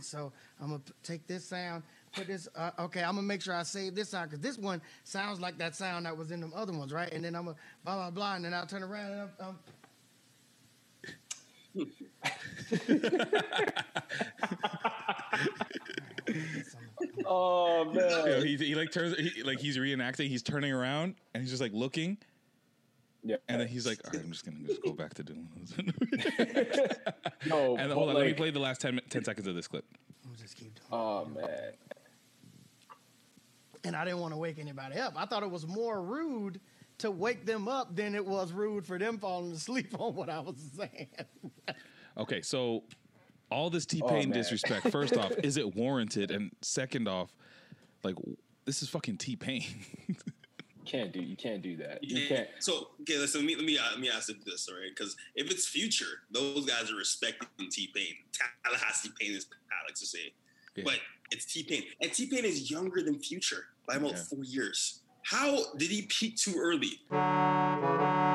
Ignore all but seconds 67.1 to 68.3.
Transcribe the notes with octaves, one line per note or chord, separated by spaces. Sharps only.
D3 F#3
C#3 E3
D3 F#3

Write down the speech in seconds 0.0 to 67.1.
So I'm going to take this sound, put this, uh, okay, I'm going to make sure I save this sound because this one sounds like that sound that was in them other ones, right? And then I'm going to blah, blah, blah. And then I'll turn around and I'm, I'm Oh man. Yeah, he, he like turns he, like he's reenacting. He's turning around and he's just like looking, Yeah. and then he's like, "All right, I'm just gonna just go back to doing." This. no. and but hold on, let me play the last 10, 10 seconds of this clip. I'm just keep doing Oh man. and I didn't want to wake anybody up. I thought it was more rude to wake them up than it was rude for them falling asleep on what I was saying. Okay, so all this T Oh, Pain man. disrespect. First off, is it warranted? And second off, like this is fucking T Pain. Can't do. You can't do that. You Yeah. can't. So okay, listen. Let me let me uh, let me ask you this, all right? Because if it's future, those guys are respecting T Pain. Tallahassee Pain is I like to say, Yeah. but it's T Pain, and T Pain is younger than Future by about Yeah. four years. How did he peak too early?